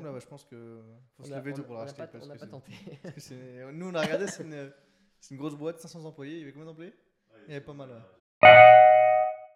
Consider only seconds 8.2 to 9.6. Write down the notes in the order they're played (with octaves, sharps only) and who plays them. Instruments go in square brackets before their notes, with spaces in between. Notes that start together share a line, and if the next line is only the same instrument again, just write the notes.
[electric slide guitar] D#5 F#5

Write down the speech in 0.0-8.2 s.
là, bah, je pense que faut On se a- lever pour le racheter. pas- parce On n'a que pas tenté. parce que Nous on a regardé, c'est une, c'est une grosse boîte, 500 employés. Il y avait combien d'employés? Ouais, Il y avait pas mal, ouais.